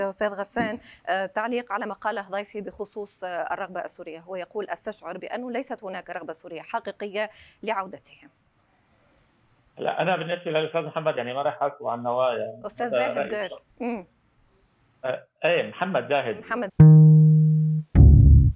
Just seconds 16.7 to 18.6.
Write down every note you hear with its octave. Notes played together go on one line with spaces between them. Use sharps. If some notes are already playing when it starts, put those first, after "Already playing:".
D#3
D1 G#1 C#2